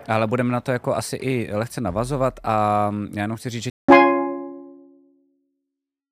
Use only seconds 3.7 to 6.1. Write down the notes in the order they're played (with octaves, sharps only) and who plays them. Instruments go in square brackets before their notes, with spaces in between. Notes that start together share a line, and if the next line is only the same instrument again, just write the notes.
[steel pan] C#4 F4 G#5 C6